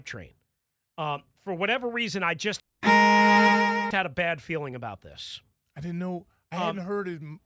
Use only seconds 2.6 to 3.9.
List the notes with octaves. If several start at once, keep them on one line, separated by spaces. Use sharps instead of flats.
G#3 A#4